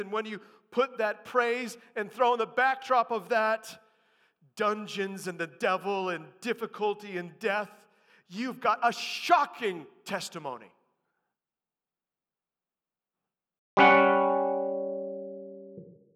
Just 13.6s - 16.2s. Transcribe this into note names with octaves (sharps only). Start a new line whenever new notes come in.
G3 C#4 F#5